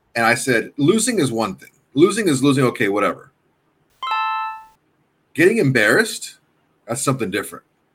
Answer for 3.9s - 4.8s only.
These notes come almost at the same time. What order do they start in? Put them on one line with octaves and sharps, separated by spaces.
C6 E6 A5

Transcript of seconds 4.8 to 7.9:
Getting embarrassed, that's something different.